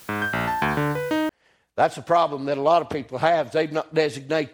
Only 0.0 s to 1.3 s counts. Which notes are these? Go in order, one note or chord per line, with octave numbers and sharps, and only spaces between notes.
G#2
G6
A#1
A5
D2
D3
B4
D#4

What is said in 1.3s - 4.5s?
That's a problem that a lot of people have. They've not designated